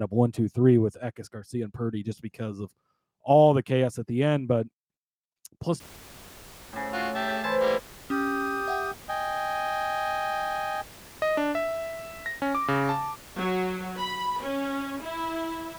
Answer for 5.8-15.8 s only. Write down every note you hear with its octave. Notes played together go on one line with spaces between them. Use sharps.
A2 C#3
F4 F#4
G4 E5 A5
E3 E4 C5 A5
G3 A#3
C#4 G4 D#6
E5 F#5 G5
D#5 G5 G#5
D#5
D4
E5
A#6
C#4
D6
C#3
A5
F#3
B5
C#4
E4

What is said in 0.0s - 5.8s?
up one, two, three with Eckes, Garcia, and Purdy just because of all the chaos at the end. But plus